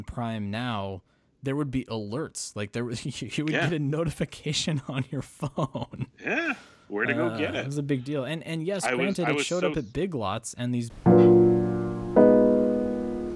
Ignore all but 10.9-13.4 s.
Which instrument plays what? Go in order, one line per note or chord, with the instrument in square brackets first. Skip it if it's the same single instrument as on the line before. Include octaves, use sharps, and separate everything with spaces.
[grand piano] A#2 [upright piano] F#3 D4 F4 B4
[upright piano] G#3 B3 D#4